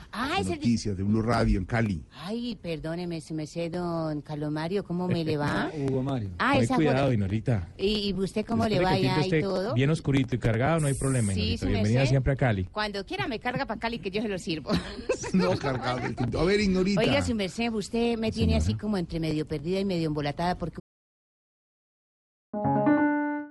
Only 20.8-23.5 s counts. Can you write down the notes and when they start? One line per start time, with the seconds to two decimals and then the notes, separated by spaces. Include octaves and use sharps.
22.53 G#3
22.64 C#3
22.75 G#3
22.86 D4
22.97 D4